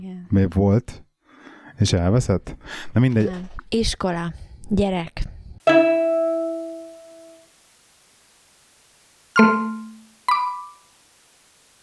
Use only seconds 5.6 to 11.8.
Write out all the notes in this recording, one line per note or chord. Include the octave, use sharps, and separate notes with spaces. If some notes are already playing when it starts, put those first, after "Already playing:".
E4 E5
A3 C6 F6
B5 D6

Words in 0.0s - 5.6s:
Igen. Mi volt? És elveszett? Na mindegy. Nem. Iskola. Gyerek.